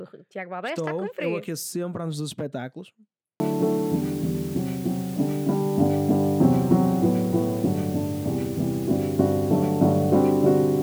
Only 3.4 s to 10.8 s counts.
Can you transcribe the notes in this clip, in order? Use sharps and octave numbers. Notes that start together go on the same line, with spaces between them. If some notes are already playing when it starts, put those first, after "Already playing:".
Already playing: D3 F#3 A3 E4
D3 F#3 A3 E4
E2 D3 G3
E2 D3 G3
C3 F#3 C4
C3 F#3 C4
D3 G3 D4
D3 G3 D4
G2 D3 G3
G2 D3 G3
E2 C3 F#3 C4
E2 C3 F#3 C4
A2 F#3 B3
A2 F#3 B3
G2 D3 F#3 A3 D4
G2 D3 F#3 A3 D4
E2 C3 E3 G3
E2 C3 E3 G3
G2 D3 G3 C4 F#4
G2 D3 G3 C4 F#4
G2 D3 F#3 A3
G2 D3 F#3 A3
D3 G3 C4 F#4
D3 G3 C4 F#4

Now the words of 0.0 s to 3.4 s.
O Tiago Balbé está a cumprir. eu aqueço sempre antes dos espetáculos.